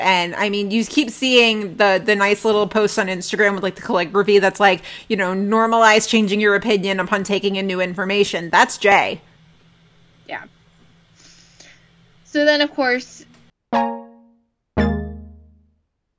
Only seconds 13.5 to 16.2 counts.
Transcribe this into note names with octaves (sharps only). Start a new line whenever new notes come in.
A#3 C#5 G#5 A#5
D#2 G#3 A#3 A6